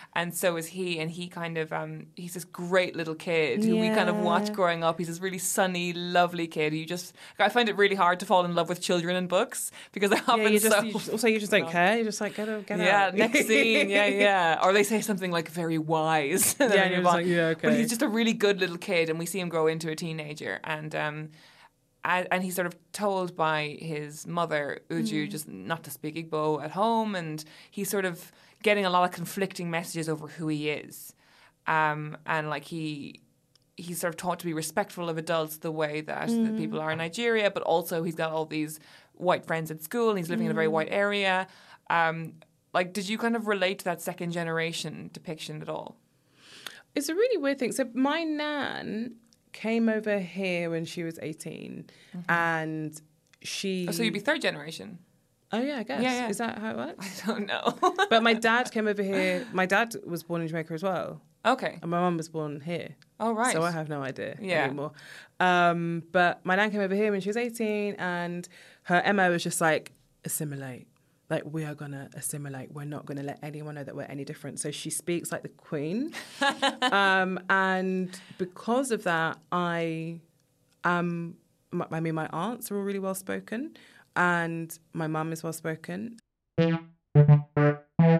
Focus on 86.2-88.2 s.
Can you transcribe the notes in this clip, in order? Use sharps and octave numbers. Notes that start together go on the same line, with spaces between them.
E3
D3
D3
D3
E3